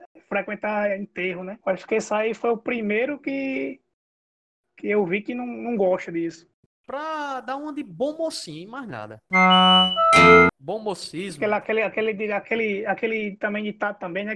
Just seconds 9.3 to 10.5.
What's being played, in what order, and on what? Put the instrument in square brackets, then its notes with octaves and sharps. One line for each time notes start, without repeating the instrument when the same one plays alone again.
[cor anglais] F#3 [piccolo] C7
[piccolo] F#7
[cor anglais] E5
[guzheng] F2 A#3 G5 [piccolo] C7